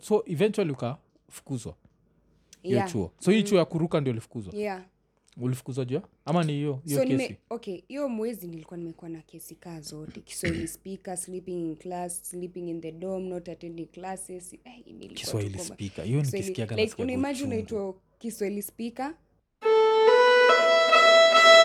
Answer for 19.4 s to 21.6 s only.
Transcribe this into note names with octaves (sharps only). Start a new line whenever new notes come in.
A4
B4
E5
E5
E5